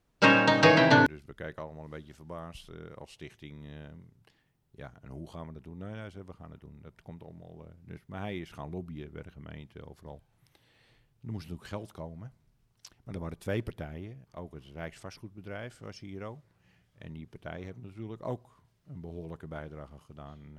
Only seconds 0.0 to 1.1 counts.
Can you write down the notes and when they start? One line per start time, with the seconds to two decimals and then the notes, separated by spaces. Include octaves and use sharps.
0.22 A#2 G3 C#4 D#4 C5 C#5
0.47 D#4
0.63 D#3 E3 D#4 G#4 C#5
0.77 C3 E4 G5
0.90 A2 C3 D4